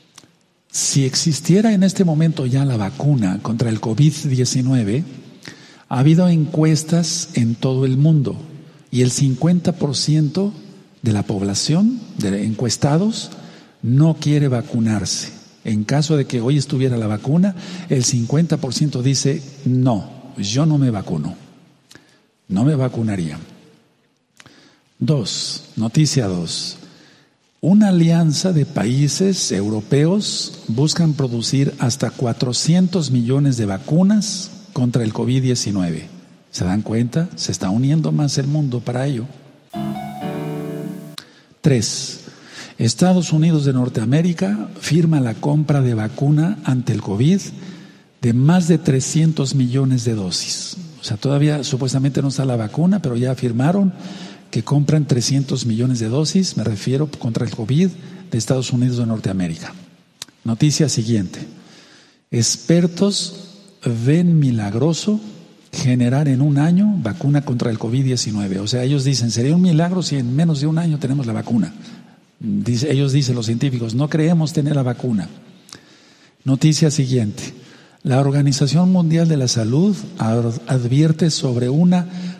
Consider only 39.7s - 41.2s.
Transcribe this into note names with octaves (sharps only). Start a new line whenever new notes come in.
D2 G2 G#3 E4 F5
F#5
D#3 F#3 A3 D4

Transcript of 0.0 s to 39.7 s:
si existiera en este momento ya la vacuna contra el COVID-19, ha habido encuestas en todo el mundo y el 50% de la población de encuestados no quiere vacunarse. En caso de que hoy estuviera la vacuna, el 50% dice, no, yo no me vacuno, no me vacunaría. Dos, noticia dos. Una alianza de países europeos buscan producir hasta 400 millones de vacunas contra el COVID-19. ¿Se dan cuenta? Se está uniendo más el mundo para ello.